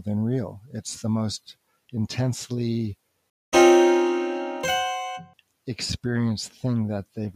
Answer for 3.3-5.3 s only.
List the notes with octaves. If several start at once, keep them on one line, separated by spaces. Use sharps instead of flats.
C4 C#4 D#4 F4 G4
C5 F#5